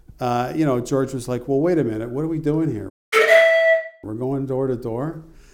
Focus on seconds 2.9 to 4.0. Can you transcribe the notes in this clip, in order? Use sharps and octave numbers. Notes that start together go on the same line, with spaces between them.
A4
D#5
E5